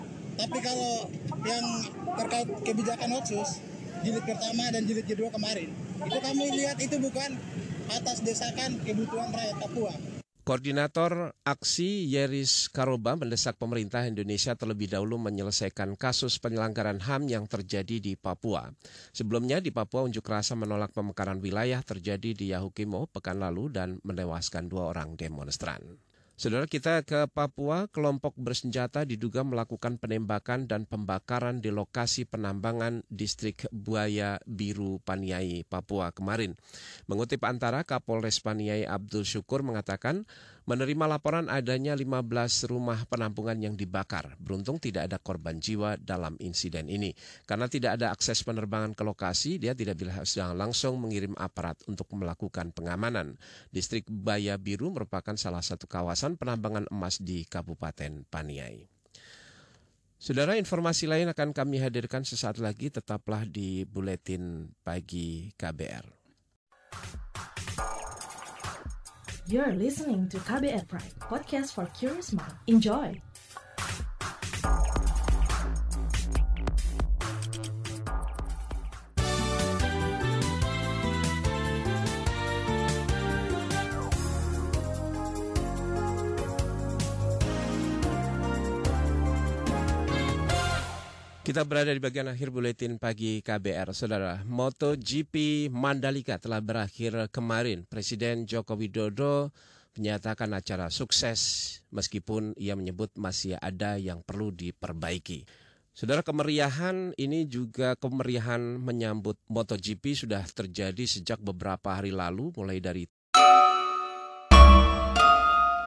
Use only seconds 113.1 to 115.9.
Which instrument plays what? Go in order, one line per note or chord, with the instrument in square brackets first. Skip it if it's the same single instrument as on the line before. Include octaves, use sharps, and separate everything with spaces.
[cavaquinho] F#4 D5 D#6 [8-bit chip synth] E6
[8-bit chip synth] C2 C#6 [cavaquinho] D5 E5 D6
[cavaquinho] F5 D#6